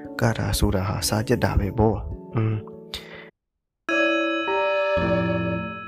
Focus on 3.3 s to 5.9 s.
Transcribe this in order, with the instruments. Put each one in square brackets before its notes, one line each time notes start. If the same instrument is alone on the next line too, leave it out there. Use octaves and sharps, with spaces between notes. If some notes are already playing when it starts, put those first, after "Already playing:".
[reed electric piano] E4 C#5 D5 [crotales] E6 G#6 D#7
[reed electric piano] G4 A#5 [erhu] D5
[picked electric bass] F2 A2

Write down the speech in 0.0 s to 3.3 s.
ကတာဆိုတာဟာစားကြက်တာပဲပေါ့อืม